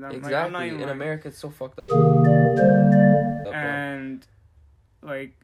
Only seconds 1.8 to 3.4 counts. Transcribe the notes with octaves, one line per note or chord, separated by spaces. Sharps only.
C3 D#3 A#3 G#4
D5
D3 G3 A#3 C5
D5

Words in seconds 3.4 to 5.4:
up, bro. Like